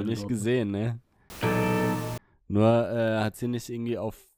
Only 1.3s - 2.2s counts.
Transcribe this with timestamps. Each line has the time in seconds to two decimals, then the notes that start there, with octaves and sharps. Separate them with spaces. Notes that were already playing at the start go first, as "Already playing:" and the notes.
1.43 B1 E2 A#2 D#4 A4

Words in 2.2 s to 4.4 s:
Nur äh, hat sie nicht irgendwie auf